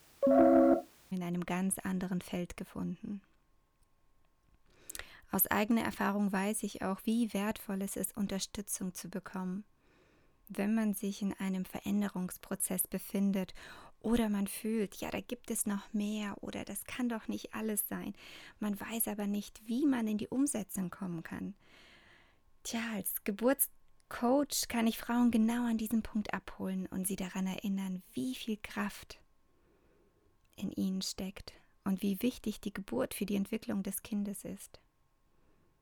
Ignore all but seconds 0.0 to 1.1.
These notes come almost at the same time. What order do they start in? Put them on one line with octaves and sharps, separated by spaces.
C#5 C4 E5 F5 E4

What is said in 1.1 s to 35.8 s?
in einem ganz anderen Feld gefunden. Aus eigener Erfahrung weiß ich auch, wie wertvoll es ist, Unterstützung zu bekommen, wenn man sich in einem Veränderungsprozess befindet oder man fühlt, ja, da gibt es noch mehr oder das kann doch nicht alles sein. Man weiß aber nicht, wie man in die Umsetzung kommen kann. Tja, als Geburtscoach kann ich Frauen genau an diesem Punkt abholen und sie daran erinnern, wie viel Kraft in ihnen steckt und wie wichtig die Geburt für die Entwicklung des Kindes ist.